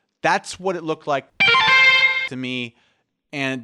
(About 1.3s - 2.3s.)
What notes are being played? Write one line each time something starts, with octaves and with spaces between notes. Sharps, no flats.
G5
A#4
C6
A5
C5